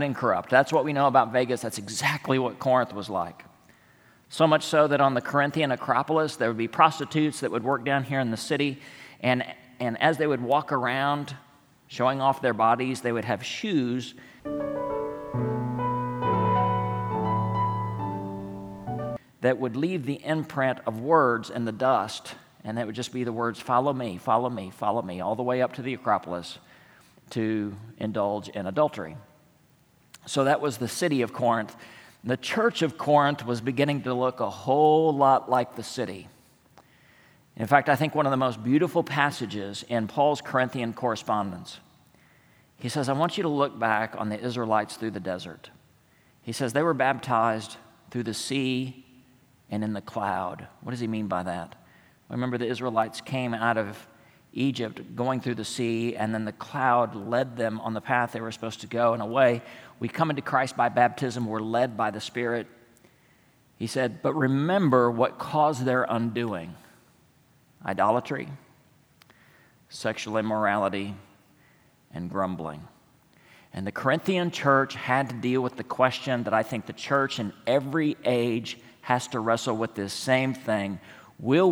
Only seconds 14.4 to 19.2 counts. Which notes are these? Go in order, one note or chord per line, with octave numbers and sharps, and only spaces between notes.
D3 A3 D5
C#5
B4
A4
B2
A3
B4
A2 F#3 A3 B4
A4
B4
F#5
A2 F#3 A3 A5
B5
B5
D3 G3 A5
B2 A3 F#5
D5